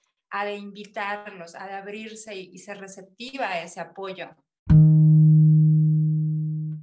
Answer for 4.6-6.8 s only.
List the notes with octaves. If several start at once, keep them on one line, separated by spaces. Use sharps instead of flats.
D#3